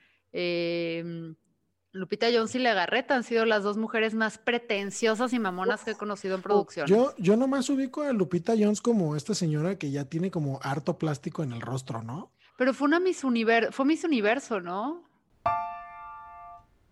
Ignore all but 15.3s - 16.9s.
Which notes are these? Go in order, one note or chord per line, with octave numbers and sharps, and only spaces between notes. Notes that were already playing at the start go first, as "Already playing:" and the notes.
F5 A5 D6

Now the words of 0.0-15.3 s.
Em, Lupita Jones y Legarreta han sido las dos mujeres más pretenciosas y mamonas que he conocido en producción. Yo, yo nomás ubico a Lupita Jones como esta señora que ya tiene como harto plástico en el rostro, ¿no? Pero fue una Miss Universo, fue Miss Universo, ¿no?